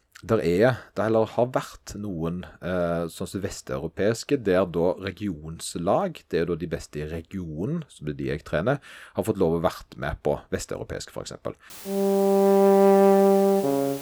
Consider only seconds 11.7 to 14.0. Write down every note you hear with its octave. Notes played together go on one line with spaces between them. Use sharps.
G3
C#3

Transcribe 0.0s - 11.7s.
der er, det heller har vært noen eh, sånn som vesteuropeiske, der da regionslag, det er da de beste i regionen, som det er de jeg trener, har fått lov å være med på vesteuropeisk f.eks.